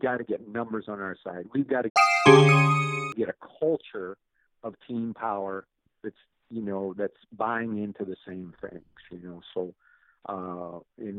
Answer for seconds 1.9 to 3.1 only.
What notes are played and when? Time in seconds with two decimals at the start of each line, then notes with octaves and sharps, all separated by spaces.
1.96 F5 G5 D#6 C7 D7 E7
2.26 D3 C#4 G4 G#4 C6
2.47 D#6 C#7 D#7